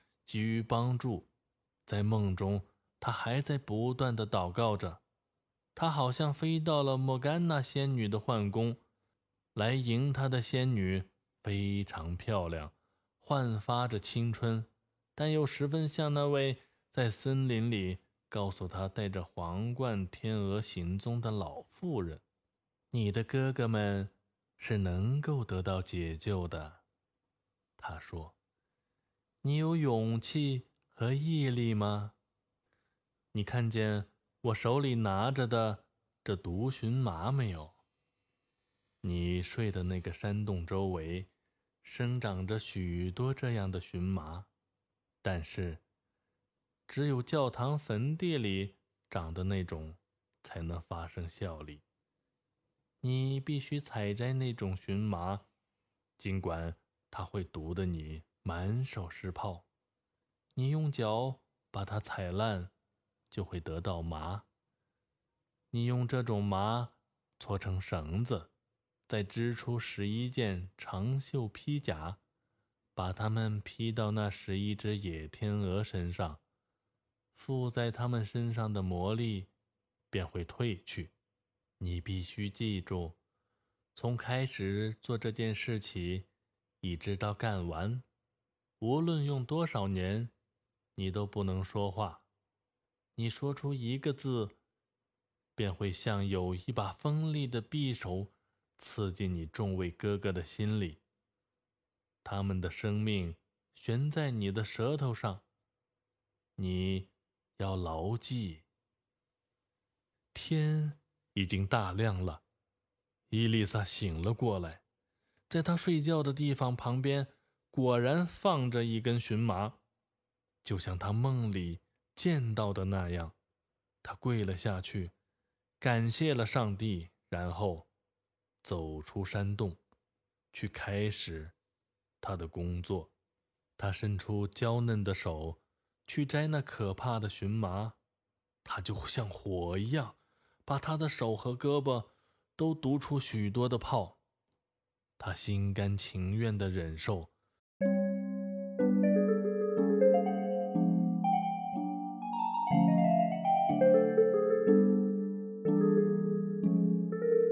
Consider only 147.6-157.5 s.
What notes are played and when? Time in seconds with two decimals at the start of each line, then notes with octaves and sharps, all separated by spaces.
147.81 G3 C4 C#5
148.79 G3 B3 D4 B4
149.03 D5
149.16 G#4
149.28 A4
149.45 G#4
149.61 G#4
149.77 G3 A#3 C#4 A4
149.90 G#4
150.01 C5
150.14 F5
150.26 F#5
150.75 F3 G#3 B3 D4
151.24 G5
151.33 F#5
151.43 G5
151.73 F#3 A#3 D4
152.22 G#5
152.33 A#5
152.39 A5
152.54 A#5
152.67 F#5
152.71 D3 F3 A3 C#4 F5
152.88 D#5
152.98 F5
153.04 E5
153.19 F5
153.32 F#5
153.45 G5
153.57 G5
153.69 D3 F#3 A3 D4 F#5
153.81 C5
153.94 A4
154.17 A4
154.34 G#4
154.50 A4
154.67 G3 B3 D4 A4
155.65 E3 G3 A#3 D4 A4
155.81 G#4
155.97 G#4
156.63 F3 G#3 C#4
157.12 A4
157.22 A#4
157.32 A4